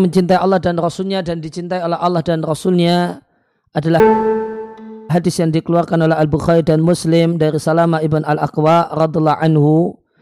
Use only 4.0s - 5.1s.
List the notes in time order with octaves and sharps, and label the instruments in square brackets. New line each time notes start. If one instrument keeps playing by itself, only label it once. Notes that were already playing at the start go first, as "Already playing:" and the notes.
Already playing: [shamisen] A3